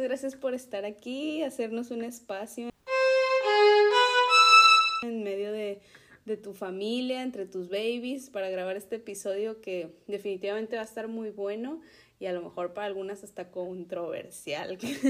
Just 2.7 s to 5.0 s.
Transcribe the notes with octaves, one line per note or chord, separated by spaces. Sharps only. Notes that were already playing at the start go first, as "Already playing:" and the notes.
C5
G#4
B4
E6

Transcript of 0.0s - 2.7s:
gracias por estar aquí, hacernos un espacio